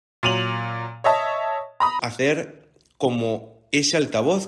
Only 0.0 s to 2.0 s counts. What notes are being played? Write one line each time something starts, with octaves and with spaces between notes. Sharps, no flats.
A#2 F#3 D#7 F7 F#7
C#5 D#5 E5 A5
A#5 B5 D#6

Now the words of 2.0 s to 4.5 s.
hacer como ese altavoz,